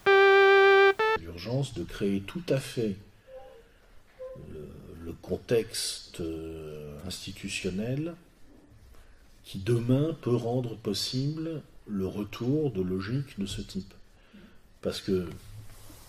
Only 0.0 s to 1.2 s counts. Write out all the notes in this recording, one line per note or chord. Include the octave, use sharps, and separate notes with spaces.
G4
A4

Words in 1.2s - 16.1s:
d'urgence, de créer tout à fait le, contexte euh, institutionnel qui demain peut rendre possible le retour de logique de ce type. Parce que